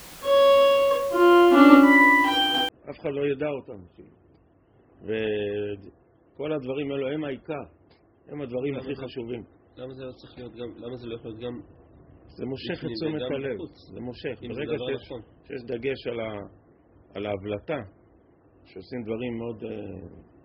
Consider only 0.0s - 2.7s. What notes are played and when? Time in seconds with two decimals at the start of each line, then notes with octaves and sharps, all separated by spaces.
0.25 C#5
1.12 F4
1.52 C#4 D4
1.84 B5
2.26 G5